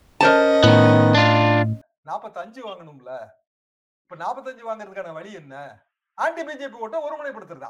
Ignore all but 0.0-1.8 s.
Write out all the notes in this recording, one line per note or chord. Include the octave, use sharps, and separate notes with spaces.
C#4 A#4 C5 D#5 A5
A2 D#3 B3
D4 F4